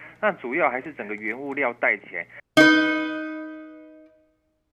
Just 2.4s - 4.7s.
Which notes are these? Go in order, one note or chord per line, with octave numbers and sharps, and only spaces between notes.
D#4 B4